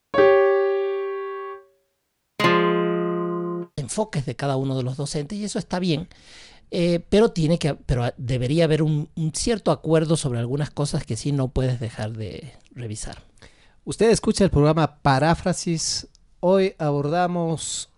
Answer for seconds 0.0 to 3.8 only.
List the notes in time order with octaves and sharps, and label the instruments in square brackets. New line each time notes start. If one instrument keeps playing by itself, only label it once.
[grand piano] G4 C#5
[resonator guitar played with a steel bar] F3 G#3